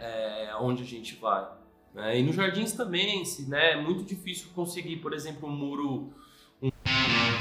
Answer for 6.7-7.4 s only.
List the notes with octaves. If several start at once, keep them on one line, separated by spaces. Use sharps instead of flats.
C3
A#2